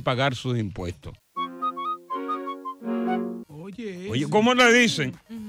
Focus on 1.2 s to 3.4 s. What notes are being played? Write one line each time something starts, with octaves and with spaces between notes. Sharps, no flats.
F3 C4 F4 C#6
D#6
C#6
D#6
C#4 F#4 A#4 C#5 C6
D#6
C#6
C6
F#3 A#3 F4 G#4
F#5